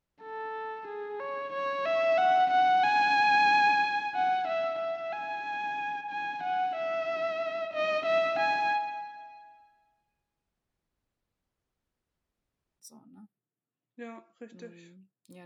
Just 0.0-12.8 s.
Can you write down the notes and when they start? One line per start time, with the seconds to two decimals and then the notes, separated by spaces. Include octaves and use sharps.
0.23 A4
0.88 G#4
1.20 C#5
1.54 C#5
1.86 E5
2.18 F#5
2.51 F#5
2.83 G#5
4.15 F#5
4.48 E5
4.79 E5
5.12 G#5
6.11 G#5
6.43 F#5
6.77 E5
7.74 D#5
8.06 E5
8.39 G#5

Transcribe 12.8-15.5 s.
so, ne? Ja, richtig. Mhm. Ja,